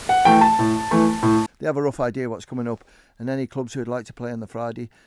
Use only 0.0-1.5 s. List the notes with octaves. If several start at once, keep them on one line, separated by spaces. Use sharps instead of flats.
F#5
E3 A3 G5
A5
A2
E3 A3
A2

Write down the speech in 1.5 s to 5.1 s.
They have a rough idea what's coming up, and any clubs who would like to play on the Friday,